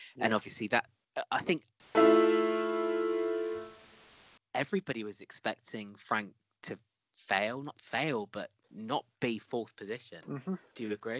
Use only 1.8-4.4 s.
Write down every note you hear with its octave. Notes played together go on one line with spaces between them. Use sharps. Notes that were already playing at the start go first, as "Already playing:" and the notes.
A3 E4 F4 E5